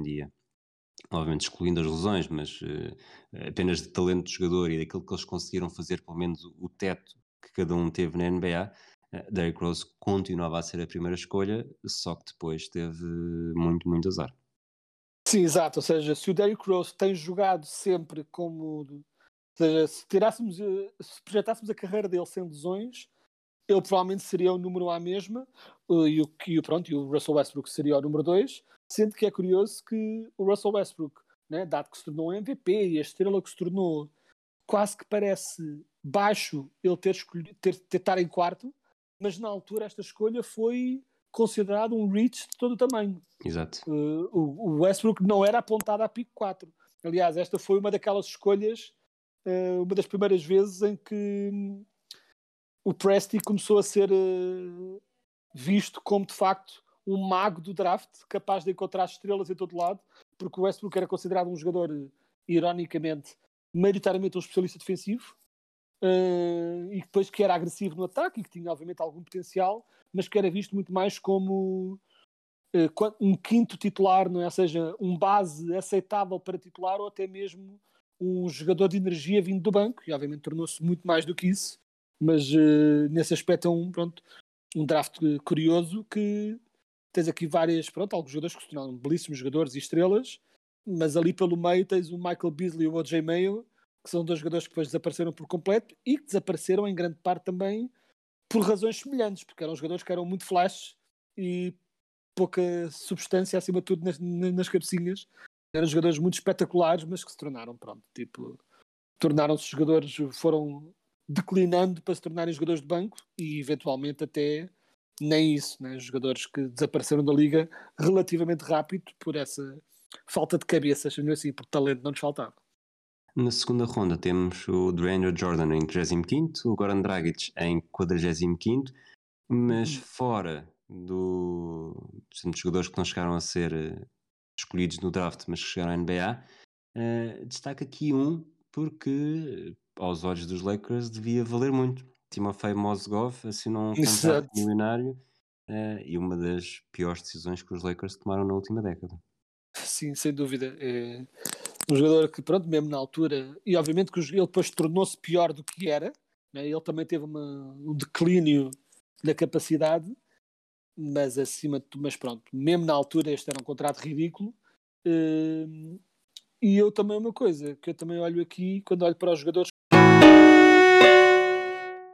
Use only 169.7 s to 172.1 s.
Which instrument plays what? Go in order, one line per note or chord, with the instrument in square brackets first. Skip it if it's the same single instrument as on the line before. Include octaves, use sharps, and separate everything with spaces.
[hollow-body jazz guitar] A2 E3 [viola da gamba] F#4
[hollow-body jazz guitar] D#4 G#4 D5
C5 D5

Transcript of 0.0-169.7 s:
dia, obviamente excluindo as lesões, mas uh, apenas de talento de jogador e daquilo que eles conseguiram fazer, pelo menos o teto que cada um teve na NBA, uh, eh, Derrick Rose continuava a ser a primeira escolha, só que depois teve muito, muito azar. Sim, exato. Ou seja, se o Derrick Rose tem jogado sempre como. Ou seja, se tirássemos, eh, se projetássemos a carreira dele sem lesões, ele provavelmente seria o número A mesma, e o, e, pronto, e o Russell Westbrook seria o número 2, Sendo que é curioso que o Russell Westbrook, né, dado que se tornou MVP e a estrela que se tornou, quase que parece baixo ele ter escolhido ter, ter estar em quarto, mas na altura esta escolha foi considerado um reach de todo o tamanho. Exato. Uh, o, Westbrook não era apontado a pico 4. Aliás, esta foi uma daquelas escolhas, uh, uma das primeiras vezes em que o Presti começou a ser uh, visto como de facto um mago do draft, capaz de encontrar estrelas em todo lado, porque o Westbrook era considerado um jogador, ironicamente, maioritariamente um especialista defensivo, uh, e depois que era agressivo no ataque e que tinha, obviamente, algum potencial, mas que era visto muito mais como um quinto titular, não é? ou seja, um base aceitável para titular ou até mesmo um jogador de energia vindo do banco, e obviamente tornou-se muito mais do que isso, mas uh, nesse aspecto é um, pronto, um draft curioso que tens aqui várias, pronto, alguns jogadores que se tornaram belíssimos jogadores e estrelas, mas ali pelo meio tens o Michael Beasley e o OJ Mayo, que são dois jogadores que depois desapareceram por completo e que desapareceram em grande parte também por razões semelhantes, porque eram jogadores que eram muito flash e pouca substância acima de tudo nas, nas cabecinhas. Eram jogadores muito espetaculares, mas que se tornaram, pronto, tipo, tornaram-se jogadores, foram declinando para se tornarem jogadores de banco e eventualmente até nem isso, né? jogadores que desapareceram da liga relativamente rápido por essa falta de cabeça, assim, porque talento não nos faltava. Na segunda ronda temos o Dwayne Jordan em 35 o Goran Dragic em 45 mas fora do, dos jogadores que não chegaram a ser eh, escolhidos no draft, mas que chegaram à NBA, uh, eh, destaca aqui um porque aos olhos dos Lakers devia valer muito. Timofey Mozgov assinou um contrato milionário uh, e uma das piores decisões que os Lakers tomaram na última década. Sim, sem dúvida. É um jogador que, pronto, mesmo na altura, e obviamente que ele depois tornou-se pior do que era, né? ele também teve uma, um declínio da capacidade, mas acima de tudo, mas pronto, mesmo na altura este era um contrato ridículo. Uh, e eu também uma coisa, que eu também olho aqui, quando olho para os jogadores